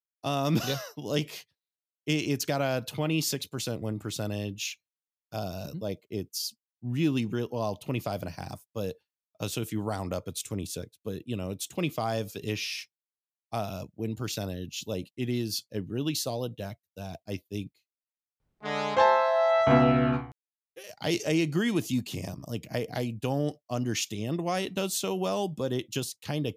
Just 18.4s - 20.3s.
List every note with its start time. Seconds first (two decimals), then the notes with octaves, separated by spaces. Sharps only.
18.63 D3 G#3
18.97 C5 E5 G#5 A5
19.67 C#2 B2